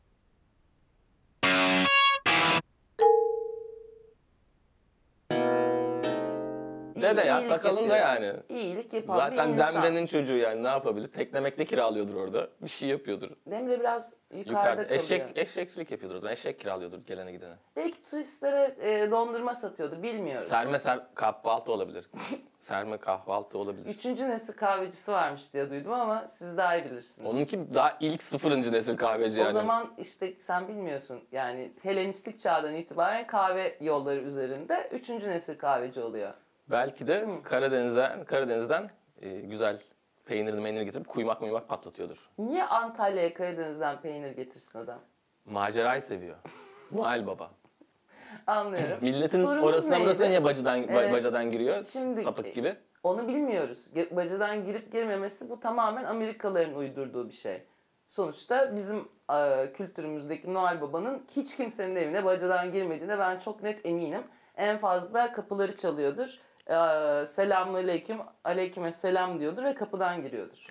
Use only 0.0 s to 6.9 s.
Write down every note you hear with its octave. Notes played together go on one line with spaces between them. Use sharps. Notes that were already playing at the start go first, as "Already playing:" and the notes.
F#2
C#5
D#2 E3
A4 A#4 G#5
B2 A#3 E4 B5
C3 A3 D#4 E5